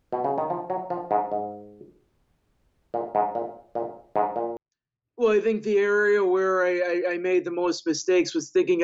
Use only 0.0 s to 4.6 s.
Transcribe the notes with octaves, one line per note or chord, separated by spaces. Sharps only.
B2
C#3
D#3
F3
F#3
F3
G#2
G#2
A#2
G#2
A#2
A#2
G#2
A#2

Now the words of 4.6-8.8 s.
Well, I think the area where I, I, I, made the most mistakes was thinking